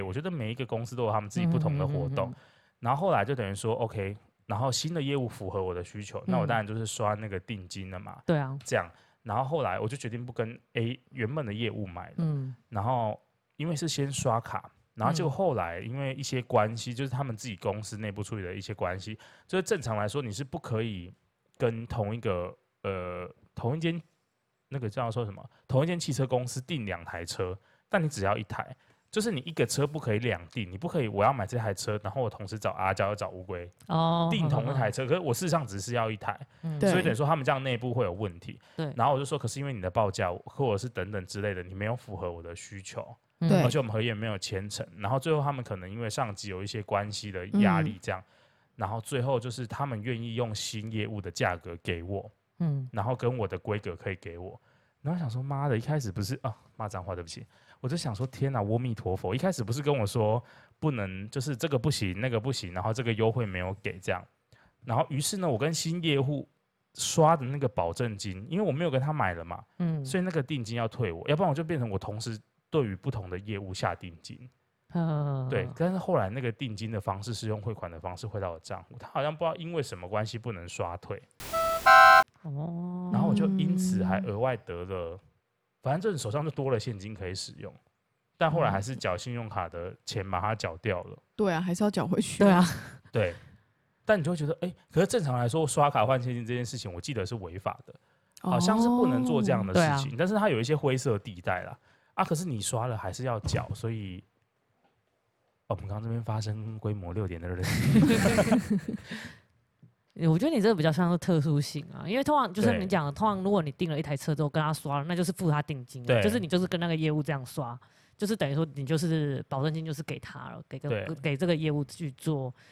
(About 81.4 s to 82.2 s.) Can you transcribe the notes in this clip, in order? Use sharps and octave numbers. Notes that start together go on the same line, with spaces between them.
E5
E5 F#5 G5 C6 E6 F6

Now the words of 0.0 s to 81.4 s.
我觉得每一个公司都有他们自己不同的活动。然后后来就等于说，OK，然后新的业务符合我的需求，那我当然就是刷那个定金了嘛。对啊，这样。然后后来我就决定不跟 A 原本的业务买了。嗯。然后因为是先刷卡，然后就后来因为一些关系，就是他们自己公司内部处理的一些关系，就是正常来说你是不可以跟同一个呃同一间。那个叫说什么？同一间汽车公司订两台车，但你只要一台，就是你一个车不可以两订，你不可以我要买这台车，然后我同时找阿娇要找乌龟哦订同一台车，可是我事实上只是要一台，嗯、所以等于说他们这样内部会有问题。对，然后我就说，可是因为你的报价或者是等等之类的，你没有符合我的需求，对，而且我们合约没有签成，然后最后他们可能因为上级有一些关系的压力，这样，嗯、然后最后就是他们愿意用新业务的价格给我。嗯，然后跟我的规格可以给我，然后想说妈的，一开始不是啊，骂脏话对不起，我就想说天哪，阿弥陀佛，一开始不是跟我说不能，就是这个不行，那个不行，然后这个优惠没有给这样，然后于是呢，我跟新业务刷的那个保证金，因为我没有跟他买了嘛，嗯，所以那个定金要退我，要不然我就变成我同时对于不同的业务下定金。嗯，对，但是后来那个定金的方式是用汇款的方式汇到我账户，他好像不知道因为什么关系不能刷退。